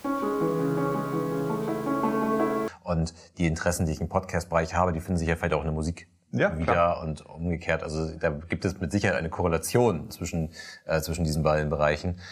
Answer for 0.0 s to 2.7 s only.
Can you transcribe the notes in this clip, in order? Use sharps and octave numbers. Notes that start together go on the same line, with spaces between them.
C#4
G#3
E3
C#3
C#4
G#3
E3
C#3
A3
E4
C#4
A3
A3
E4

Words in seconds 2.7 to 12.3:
Und die Interessen, die ich im Podcast-Bereich habe, die finden sich ja vielleicht auch in der Musik ja, wieder klar. und umgekehrt. Also da gibt es mit Sicherheit eine Korrelation zwischen, äh, zwischen diesen beiden Bereichen.